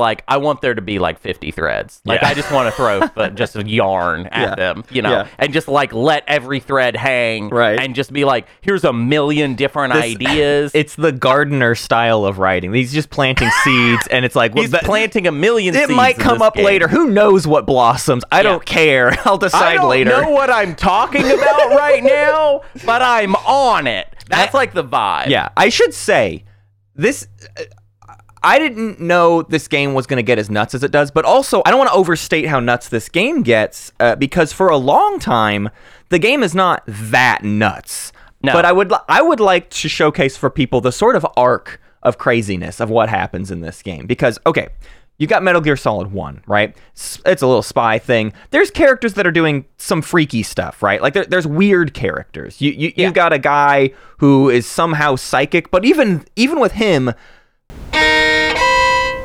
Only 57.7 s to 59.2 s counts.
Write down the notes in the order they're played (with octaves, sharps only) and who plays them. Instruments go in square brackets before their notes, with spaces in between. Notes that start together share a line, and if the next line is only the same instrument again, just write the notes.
[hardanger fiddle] D#4 A#4
C5 B5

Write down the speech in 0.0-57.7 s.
like I want there to be like 50 threads. Like Yeah. I just want to throw uh, just yarn at Yeah. them, you know, Yeah. and just like let every thread hang Right. and just be like here's a million different This- ideas. It's the gardener style of writing. He's just planting seeds and it's like well, He's that- planting a million it might come up game. later. Who knows what blossoms? I don't care. I'll decide later. I don't later. know what I'm talking about right now, but I'm on it. That's like the vibe. Yeah, I should say this. I didn't know this game was going to get as nuts as it does, but also I don't want to overstate how nuts this game gets uh, because for a long time the game is not that nuts. No. But I would li- I would like to showcase for people the sort of arc of craziness of what happens in this game because okay, you got Metal Gear Solid 1, right? It's a little spy thing. There's characters that are doing some freaky stuff, right? Like there, there's weird characters. You you Yeah. you've got a guy who is somehow psychic, but even even with him,